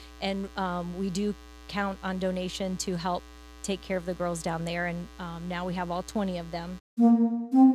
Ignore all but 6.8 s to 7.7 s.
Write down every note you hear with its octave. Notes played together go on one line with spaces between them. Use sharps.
A#3
C4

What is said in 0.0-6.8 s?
and um, we do count on donation to help take care of the girls down there. And um, now we have all 20 of them.